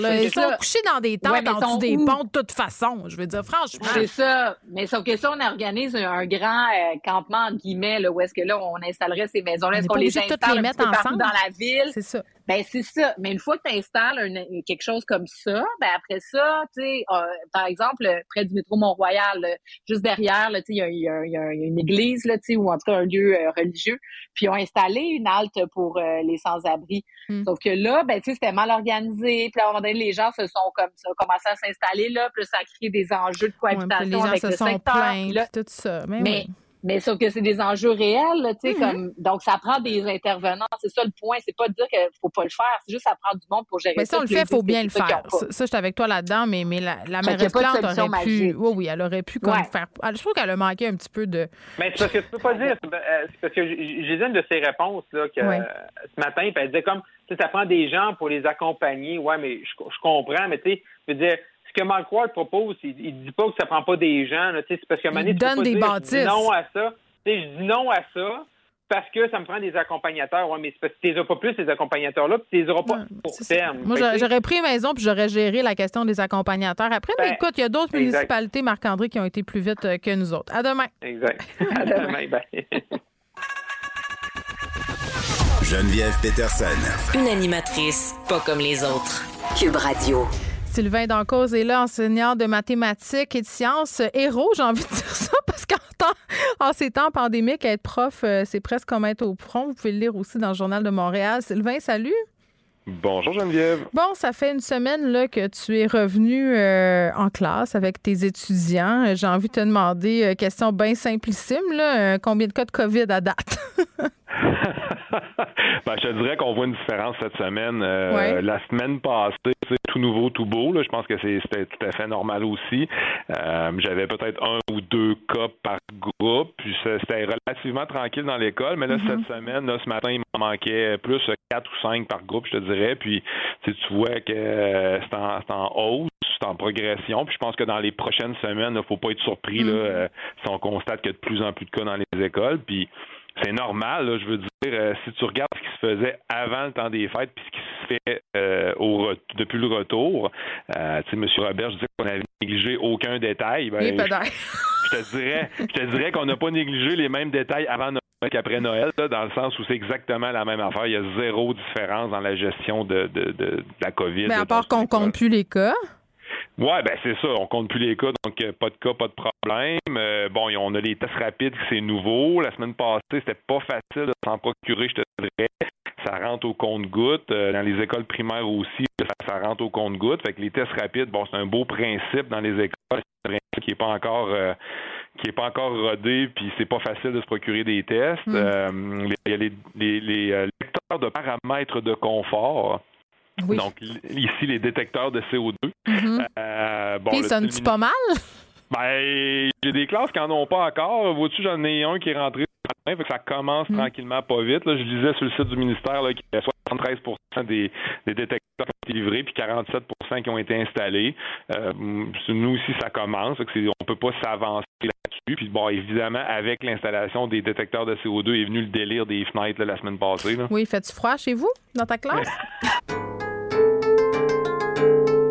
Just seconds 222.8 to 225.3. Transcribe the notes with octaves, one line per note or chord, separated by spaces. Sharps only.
G#2 F3 B3 D4 B4
G#4
C3 G#3 B3 D4 A4
A4
C5
D3 G#3 C4 D5
C5
F4
G#4
D3 G#3 C4
A4